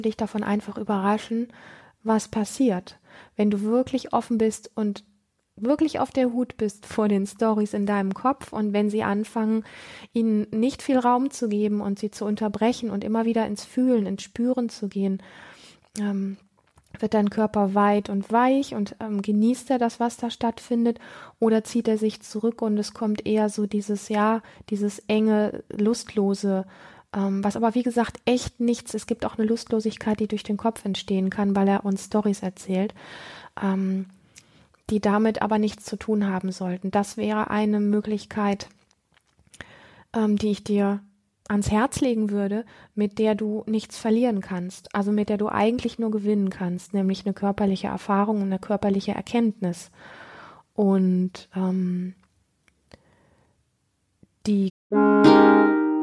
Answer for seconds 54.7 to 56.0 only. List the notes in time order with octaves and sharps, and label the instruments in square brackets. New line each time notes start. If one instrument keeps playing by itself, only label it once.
[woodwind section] G#3 C#4
[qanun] D#4 G4 A#4